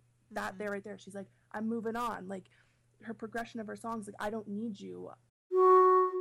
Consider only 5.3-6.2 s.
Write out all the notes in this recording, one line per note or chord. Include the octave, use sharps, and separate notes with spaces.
F#4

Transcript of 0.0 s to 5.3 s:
That mm-hmm. there, right there. She's like, "I'm moving on." Like her progression of her songs, like, "I don't need you,